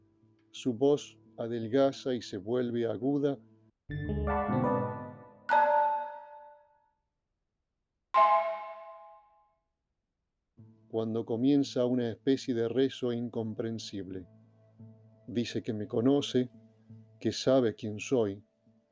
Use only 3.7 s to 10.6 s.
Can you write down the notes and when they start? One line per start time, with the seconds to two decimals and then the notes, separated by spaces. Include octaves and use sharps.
3.89 G1 D3 A6
4.05 D2 G#3
4.27 D5 F5 F#5 A5 B5 C#6
4.48 G#2 B2 D3 C4
4.64 B4 D5 D#5 A5
5.49 D5 A5 A#5 F#6
8.14 E5 G#5 C6